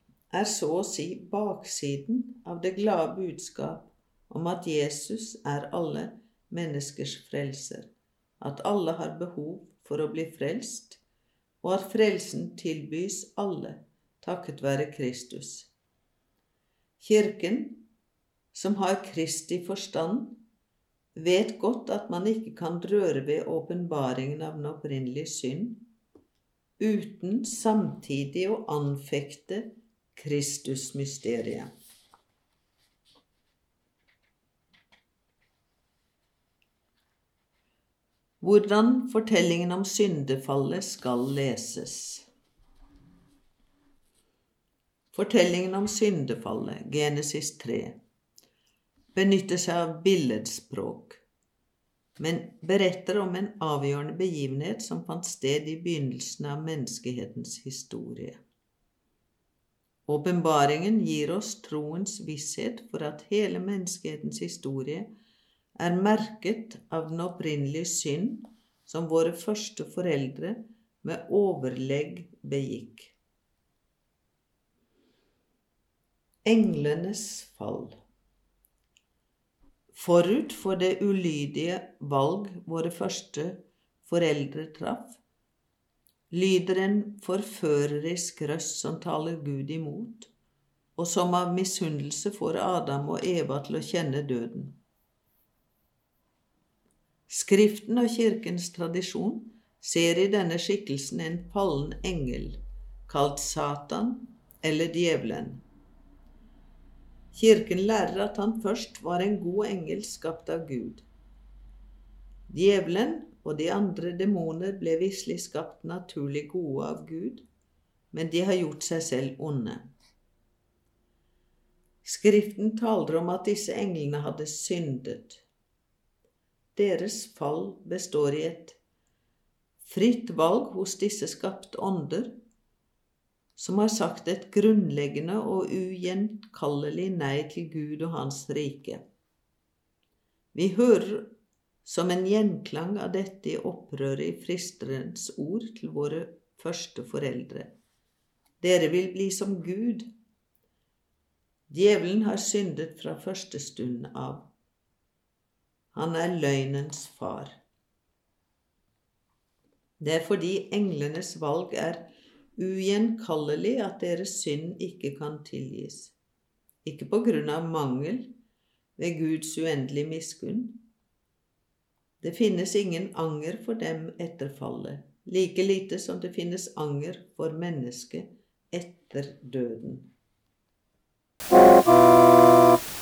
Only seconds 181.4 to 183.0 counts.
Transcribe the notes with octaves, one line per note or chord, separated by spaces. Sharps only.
F#3 G#3 C4 F4 F#4
B2 E4 F4 D6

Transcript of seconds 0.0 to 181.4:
er så å si baksiden av det glade budskap om at Jesus er alle menneskers frelser, at alle har behov for å bli frelst, og at frelsen tilbys alle takket være Kristus. Kirken, som har Kristi forstand, vet godt at man ikke kan røre ved åpenbaringen av den opprinnelige synd uten samtidig å anfekte Kristusmysteriet. Hvordan fortellingen om syndefallet skal leses. Fortellingen om syndefallet, Genesis 3, benytter seg av billedspråk men beretter om en avgjørende begivenhet som fant sted i begynnelsen av menneskehetens historie. Åpenbaringen gir oss troens visshet for at hele menneskehetens historie er merket av den opprinnelige synd som våre første foreldre med overlegg begikk. Englenes fall Forut for det ulydige valg våre første foreldre traff, lyder en forførerisk røst som taler Gud imot, og som av misunnelse får Adam og Eva til å kjenne døden. Skriften og kirkens tradisjon ser i denne skikkelsen en fallen engel, kalt Satan eller Djevelen. Kirken lærer at han først var en god engel skapt av Gud. Djevelen og de andre demoner ble visselig skapt naturlig gode av Gud, men de har gjort seg selv onde. Skriften taler om at disse englene hadde syndet. Deres fall består i et fritt valg hos disse skapte ånder, som har sagt et grunnleggende og ugjenkallelig nei til Gud og Hans rike. Vi hører som en gjenklang av dette i opprøret i fristerens ord til våre første foreldre. Dere vil bli som Gud. Djevelen har syndet fra første stund av. Han er løgnens far. Det er fordi englenes valg er ugjenkallelig at deres synd ikke kan tilgis. Ikke på grunn av mangel ved Guds uendelige miskunn. Det finnes ingen anger for dem etter fallet, like lite som det finnes anger for mennesket etter døden.